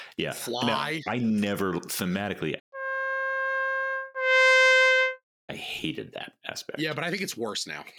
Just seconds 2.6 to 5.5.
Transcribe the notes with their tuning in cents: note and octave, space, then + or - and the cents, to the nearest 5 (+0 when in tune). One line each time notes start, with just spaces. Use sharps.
C5 +35
C5 -15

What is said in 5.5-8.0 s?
I hated that aspect. yeah, but I think it's worse now.